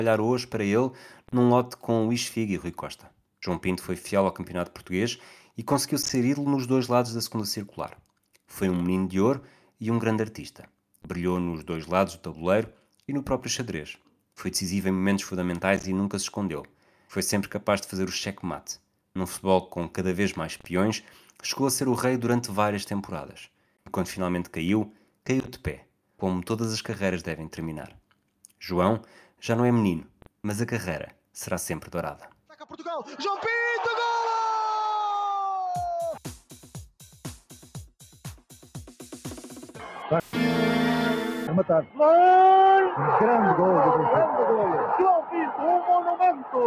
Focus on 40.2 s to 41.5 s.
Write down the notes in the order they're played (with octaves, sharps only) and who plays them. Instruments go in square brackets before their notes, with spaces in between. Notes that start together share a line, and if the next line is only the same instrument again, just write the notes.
[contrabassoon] E2 [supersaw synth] A3 A6 [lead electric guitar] A#3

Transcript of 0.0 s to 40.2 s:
olhar hoje para ele num lote com Luís Figo e Rui Costa. João Pinto foi fiel ao campeonato português e conseguiu ser ídolo nos dois lados da segunda circular. Foi um menino de ouro e um grande artista. Brilhou nos dois lados do tabuleiro e no próprio xadrez. Foi decisivo em momentos fundamentais e nunca se escondeu. Foi sempre capaz de fazer o checkmate. Num futebol com cada vez mais peões, chegou a ser o rei durante várias temporadas. E quando finalmente caiu, caiu de pé, como todas as carreiras devem terminar. João já não é menino, mas a carreira será sempre dourada. Portugal, João Pinto! Vai